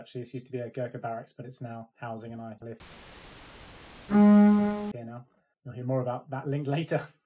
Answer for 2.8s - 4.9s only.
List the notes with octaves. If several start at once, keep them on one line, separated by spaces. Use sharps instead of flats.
G#3